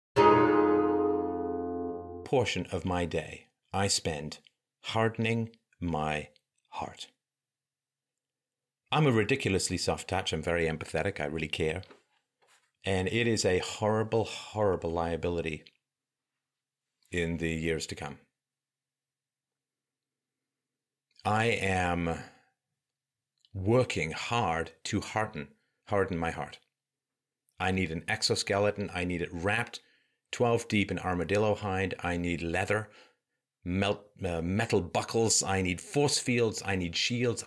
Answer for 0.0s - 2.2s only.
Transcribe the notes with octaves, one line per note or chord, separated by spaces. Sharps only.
F2 G#3 D#4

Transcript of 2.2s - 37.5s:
portion of my day I spend hardening my heart. I'm a ridiculously soft touch. I'm very empathetic. I really care. And it is a horrible, horrible liability in the years to come. I am working hard to harden, harden my heart. I need an exoskeleton. I need it wrapped 12 deep in armadillo hide. I need leather, melt, uh, metal buckles. I need force fields. I need shields.